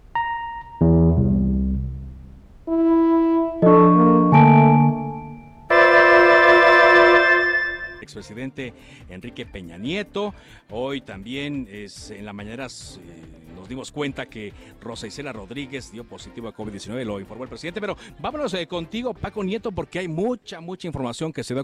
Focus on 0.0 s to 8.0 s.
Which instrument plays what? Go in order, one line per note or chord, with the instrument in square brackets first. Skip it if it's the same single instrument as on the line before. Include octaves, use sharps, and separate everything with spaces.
[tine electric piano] A#5
E2
C2
[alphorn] E4
[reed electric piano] F3 D4 [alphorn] A4 [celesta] D#5 C#6
[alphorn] A#3
[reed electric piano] D3 A#3 [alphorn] A3 [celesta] G#5 A5 D7
[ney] F4 [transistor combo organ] B4 D5 E5 [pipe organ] C5 [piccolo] A6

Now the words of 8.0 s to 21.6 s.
expresidente Enrique Peña Nieto. Hoy también es, en la mañana eh, nos dimos cuenta que Rosa Isela Rodríguez dio positivo a COVID-19, lo informó el presidente. Pero vámonos eh, contigo, Paco Nieto, porque hay mucha, mucha información que se dio a